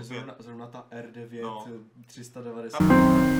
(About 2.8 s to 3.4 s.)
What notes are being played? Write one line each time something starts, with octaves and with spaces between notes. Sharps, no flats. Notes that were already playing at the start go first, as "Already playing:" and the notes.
Already playing: F#2 D#3
C4